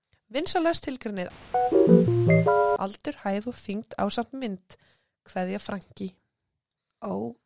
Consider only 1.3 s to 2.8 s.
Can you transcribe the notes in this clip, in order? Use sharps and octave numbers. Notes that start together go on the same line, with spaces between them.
B4 F#5
E4 F#4 G4 A#4 C#5
F3 F#3 A#3 G4 A4 B4
A#2 F4
A2 E3 G4 C#5 D#5 C7
G#4 D5 F5 B5 F6